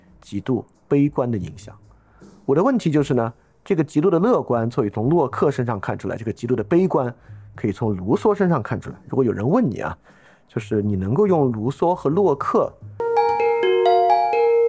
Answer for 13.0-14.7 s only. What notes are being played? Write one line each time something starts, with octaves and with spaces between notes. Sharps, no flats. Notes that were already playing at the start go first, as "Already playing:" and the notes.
Already playing: A#4
G#5
A#4
F#4
F5
G#5
A#4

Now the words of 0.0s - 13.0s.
极度。悲观的影响，我的问题就是呢，这个极度的乐观可以从洛克身上看出来，这个极度的悲观可以从卢梭身上看出来。如果有人问你啊，就是你能够用卢梭和洛克